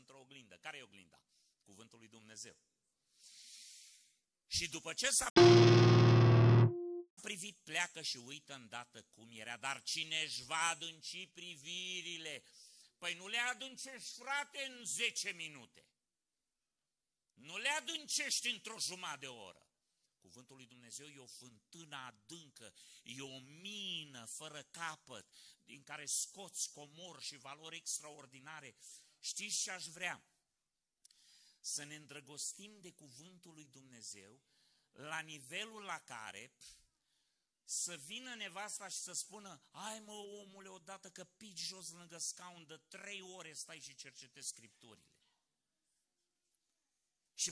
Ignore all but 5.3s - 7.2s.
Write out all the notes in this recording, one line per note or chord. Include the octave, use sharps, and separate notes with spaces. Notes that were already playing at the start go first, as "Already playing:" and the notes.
A#2 D#3 F4 F#4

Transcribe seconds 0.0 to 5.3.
într-o oglindă. Care e oglinda? Cuvântul lui Dumnezeu. Și după ce s-a